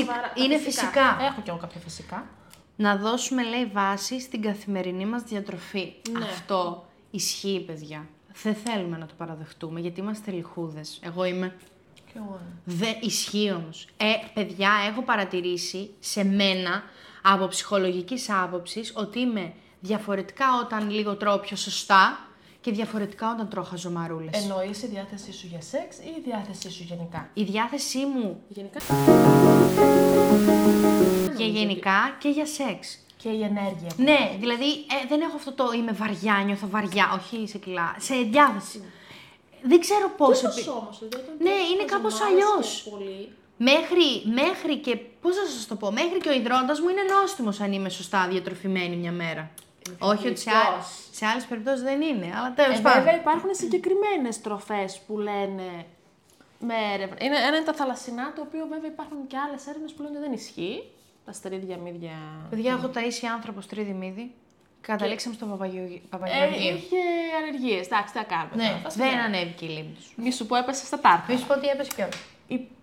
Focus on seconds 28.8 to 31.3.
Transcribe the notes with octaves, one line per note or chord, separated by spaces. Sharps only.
C#3
F#3 A#3 D#4
C#3
F#3 A#3 D#4
F#3
C#4 G#4
F#3
C#4 G#4
G#3
D#4 G#4
G#3
D#4 G#4
F#3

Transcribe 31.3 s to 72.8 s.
για νομίζω γενικά και για σεξ. Και η ενέργεια. Ναι, δηλαδή ε, δεν έχω αυτό το είμαι βαριά, νιώθω βαριά, όχι σε κιλά, σε διάθεση. Δεν ξέρω πώς... Το επι- σώμα σου, δηλαδή. όταν Ναι, τρως είναι κάπως χαζομάρες αλλιώς. και Πολύ. Μέχρι, μέχρι και, πώς θα σας το πω, μέχρι και ο υδρόντας μου είναι νόστιμος αν είμαι σωστά διατροφημένη μια μέρα. Όχι ότι σε, α... γλυκός. σε άλλες περιπτώσεις δεν είναι, αλλά τέλος Ε, πάντων. βέβαια υπάρχουν συγκεκριμένες τροφές που λένε με έρευνα. Είναι, ένα είναι τα θαλασσινά, το οποίο βέβαια υπάρχουν και άλλες έρευνες που λένε ότι δεν ισχύει. Τα στερίδια μύδια. Παιδιά, έχω ταΐσει άνθρωπος τρίδι μύδι. Καταλήξαμε στο Παπαγεωργ- Ε, Παπαγεωργείο. είχε αλλεργίε. Εντάξει, τι να κάνουμε. ναι, τώρα, θα δεν σπουδάσουμε. ανέβηκε η λίμνη σου. Μη σου πω, έπεσε στα τάρτα. Μη σου πω ότι έπεσε πιο. Οι-